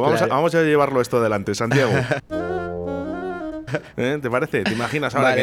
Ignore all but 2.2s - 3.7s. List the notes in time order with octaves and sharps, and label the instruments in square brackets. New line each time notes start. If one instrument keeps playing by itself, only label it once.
[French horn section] F2 [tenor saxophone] D#4
[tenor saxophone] F4
F#4
F4
C#4
[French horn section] F#2 [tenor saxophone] D#4
[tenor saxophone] F4
F#4
F4
D#4
D#4